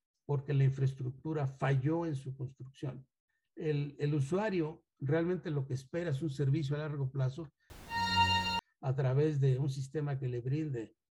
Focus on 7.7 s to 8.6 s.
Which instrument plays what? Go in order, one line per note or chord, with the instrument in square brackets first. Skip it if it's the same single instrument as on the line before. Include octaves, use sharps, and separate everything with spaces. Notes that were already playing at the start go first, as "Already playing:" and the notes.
[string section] F#2 A#5 F6